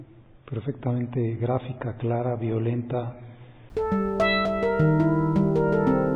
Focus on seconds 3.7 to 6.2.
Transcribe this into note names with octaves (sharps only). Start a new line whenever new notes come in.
A4
G3
E5
E5
A#4
D#3
E4
G3
A#4
A4
C4